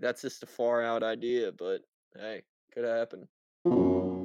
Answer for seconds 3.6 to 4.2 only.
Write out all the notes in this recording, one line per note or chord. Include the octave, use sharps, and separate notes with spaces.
F3
B2
F#2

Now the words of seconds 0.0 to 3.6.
That's just a far out idea, but hey, could happen.